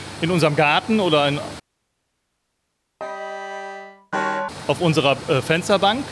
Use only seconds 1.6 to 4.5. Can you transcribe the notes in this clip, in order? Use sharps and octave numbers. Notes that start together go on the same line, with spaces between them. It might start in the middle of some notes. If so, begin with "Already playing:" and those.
G3 D#5 B5
D#3 G3 C#4 F#4 C#5 A5 C6 F#6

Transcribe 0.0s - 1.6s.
in unserem Garten oder in,